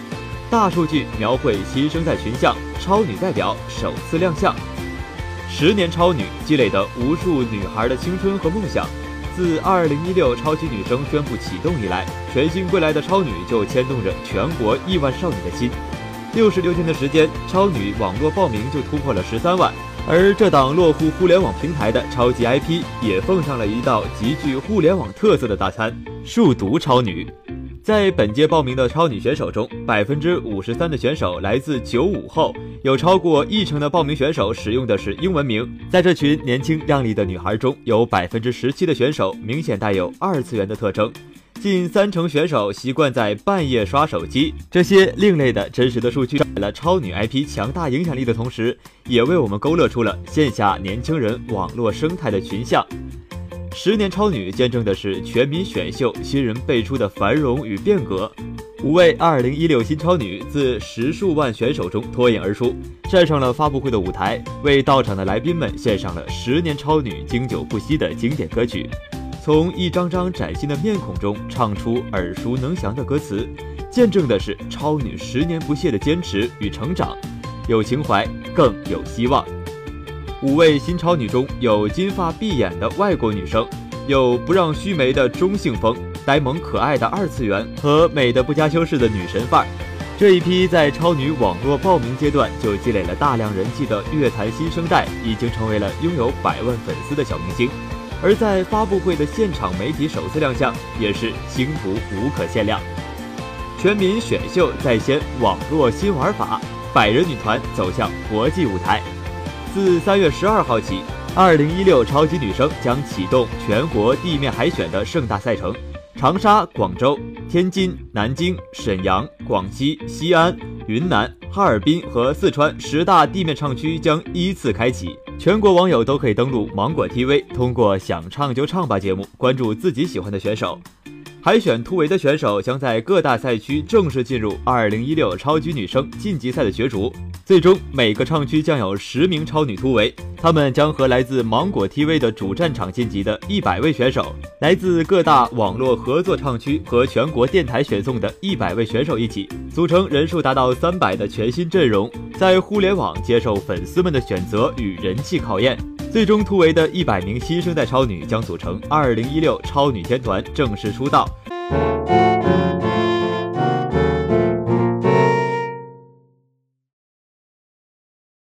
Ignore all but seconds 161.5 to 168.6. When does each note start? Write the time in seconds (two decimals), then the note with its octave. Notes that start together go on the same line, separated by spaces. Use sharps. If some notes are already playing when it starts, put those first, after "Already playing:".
Already playing: F4
161.70 D#2 C#3 A3
162.07 A2 F3 A3 F#4
162.44 F2 C#3 F#3 F4
162.81 A2 F3 A3 F4
163.19 A2 F3 A3
163.55 C3 D#3 A#3 F#4
163.92 D#2 C#3 F#3 A4
164.29 A#2 F3 A3
164.66 A#2 F3 A#3
165.03 C3 F#3 A3 A#4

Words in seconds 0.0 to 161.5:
大数据描绘新生代群像，超女代表首次亮相。十年超女积累的无数女孩的青春和梦想。自二零一六超级女声宣布启动以来，全新归来的超女就牵动着全国亿万少女的心。六十六天的时间，超女网络报名就突破了十三万，而这档落户互联网平台的超级 IP 也奉上了一道极具互联网特色的大餐——数独超女。在本届报名的超女选手中，百分之五十三的选手来自九五后，有超过一成的报名选手使用的是英文名。在这群年轻靓丽的女孩中，有百分之十七的选手明显带有二次元的特征，近三成选手习惯在半夜刷手机。这些另类的真实的数据，在了超女 IP 强大影响力的同时，也为我们勾勒出了线下年轻人网络生态的群像。十年超女见证的是全民选秀新人辈出的繁荣与变革。五位二零一六新超女自十数万选手中脱颖而出，站上了发布会的舞台，为到场的来宾们献上了十年超女经久不息的经典歌曲。从一张张崭新的面孔中唱出耳熟能详的歌词，见证的是超女十年不懈的坚持与成长。有情怀，更有希望。五位新超女中有金发碧眼的外国女生，有不让须眉的中性风、呆萌可爱的二次元和美的不加修饰的女神范儿。这一批在超女网络报名阶段就积累了大量人气的乐坛新生代，已经成为了拥有百万粉丝的小明星。而在发布会的现场，媒体首次亮相也是星途无可限量。全民选秀在先，网络新玩法，百人女团走向国际舞台。自三月十二号起，二零一六超级女声将启动全国地面海选的盛大赛程。长沙、广州、天津、南京、沈阳、广西、西安、云南、哈尔滨和四川十大地面唱区将依次开启。全国网友都可以登录芒果 TV，通过“想唱就唱吧”节目关注自己喜欢的选手。海选突围的选手将在各大赛区正式进入二零一六超级女声晋级赛的角逐。最终，每个唱区将有十名超女突围，他们将和来自芒果 TV 的主战场晋级的一百位选手，来自各大网络合作唱区和全国电台选送的一百位选手一起，组成人数达到三百的全新阵容，在互联网接受粉丝们的选择与人气考验。最终突围的一百名新生代超女将组成二零一六超女天团，正式出道，